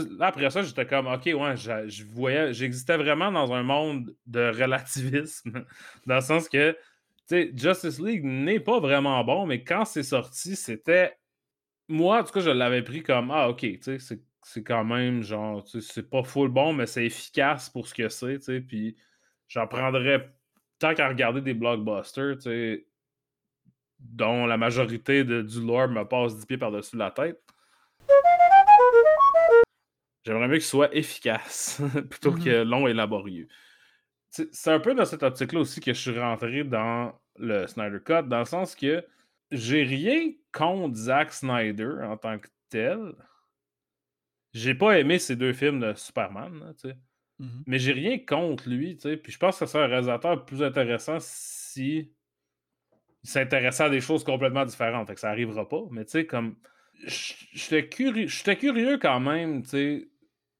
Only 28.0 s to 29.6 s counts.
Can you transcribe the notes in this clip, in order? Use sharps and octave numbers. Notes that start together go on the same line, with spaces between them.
C#5
F5
F5
G5
G#5
B4
A#4
D#5
C#6
E5
A#4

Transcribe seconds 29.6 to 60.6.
J'aimerais mieux qu'il soit efficace plutôt mm-hmm. que long et laborieux. C'est un peu dans cette optique-là aussi que je suis rentré dans le Snyder Cut, dans le sens que j'ai rien contre Zack Snyder en tant que tel. J'ai pas aimé ces deux films de Superman, tu sais. Mm-hmm. Mais j'ai rien contre lui, tu sais. Puis je pense que c'est un réalisateur plus intéressant si il s'intéressait à des choses complètement différentes. Fait que ça arrivera pas. Mais tu sais, comme. J'étais curieux, curieux quand même, tu sais.